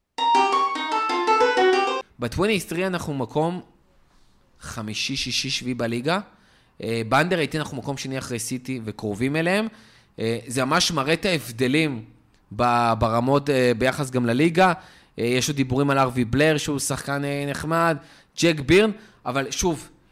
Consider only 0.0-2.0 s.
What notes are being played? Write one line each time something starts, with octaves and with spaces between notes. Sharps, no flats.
A#5
G4
C#6
D#4
A4
F4
A4
B4
F#4
G4
C5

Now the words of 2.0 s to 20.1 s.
ב-23 אנחנו מקום חמישי, שישי, שביעי בליגה. אה, באנדר 18 אנחנו מקום שני אחרי סיטי וקרובים אליהם. אה, זה ממש מראה את ההבדלים ברמות אה, ביחס גם לליגה. יש עוד דיבורים על ארווי בלר, שהוא שחקן נחמד, ג'ק בירן, אבל שוב,